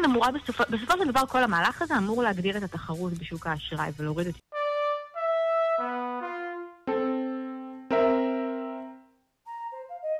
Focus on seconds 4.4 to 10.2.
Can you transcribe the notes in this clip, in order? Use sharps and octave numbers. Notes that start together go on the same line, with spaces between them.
D5
E5
B3
F4
C4 A4
C4 A#4 E5
A#5
C5
F5
D#5